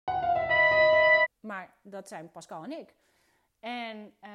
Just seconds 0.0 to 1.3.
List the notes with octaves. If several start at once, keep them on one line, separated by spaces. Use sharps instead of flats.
F#5
F5
E5
D#5 B5
D#5
E5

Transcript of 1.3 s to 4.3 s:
Maar dat zijn Pascal en ik. En